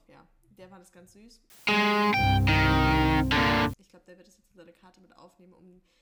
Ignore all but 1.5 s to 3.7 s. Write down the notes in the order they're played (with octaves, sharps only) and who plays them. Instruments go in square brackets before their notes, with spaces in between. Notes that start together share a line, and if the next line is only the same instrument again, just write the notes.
[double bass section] G3 [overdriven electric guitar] G#3
[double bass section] C2 G2 C4 [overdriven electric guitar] G5
[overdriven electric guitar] D#3
A#2 D3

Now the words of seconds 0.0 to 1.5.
Ja, der war das ganz süß.